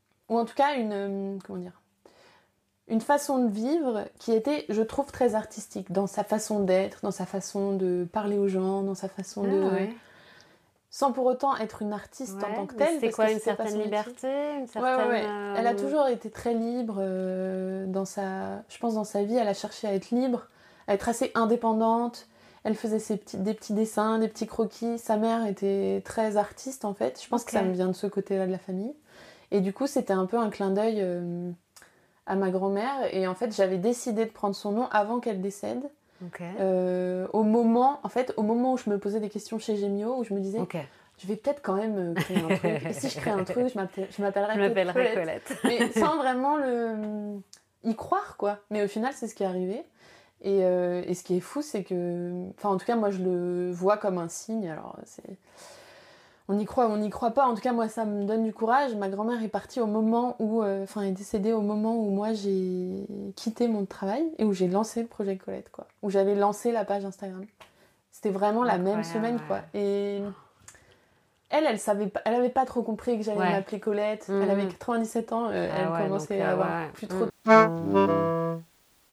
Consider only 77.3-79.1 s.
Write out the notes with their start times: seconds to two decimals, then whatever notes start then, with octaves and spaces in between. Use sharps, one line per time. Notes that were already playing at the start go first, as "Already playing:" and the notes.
77.47 E3 A3
77.77 G2
77.92 G3
78.07 E3